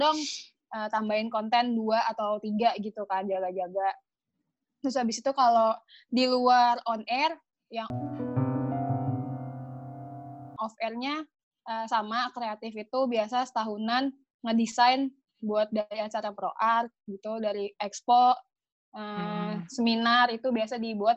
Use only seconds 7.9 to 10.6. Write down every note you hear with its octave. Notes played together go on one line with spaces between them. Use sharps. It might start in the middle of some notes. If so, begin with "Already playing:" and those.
Already playing: B2 E5
D4
B3
C3
D4
B3 F5
C3
C3
C3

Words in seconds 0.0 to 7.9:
dong eh, tambahin konten dua atau tiga gitu kan jaga-jaga. Terus habis itu kalau di luar on air yang